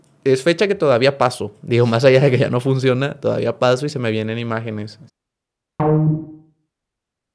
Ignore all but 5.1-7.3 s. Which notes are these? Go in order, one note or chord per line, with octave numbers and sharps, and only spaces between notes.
D#3